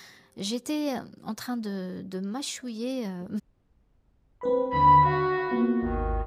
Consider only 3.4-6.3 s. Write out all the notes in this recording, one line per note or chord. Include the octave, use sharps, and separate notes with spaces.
C4 B4 B5
D#2 D3 B5
F#4 F5
A#3 B3 F4
G#1 D#2 D#3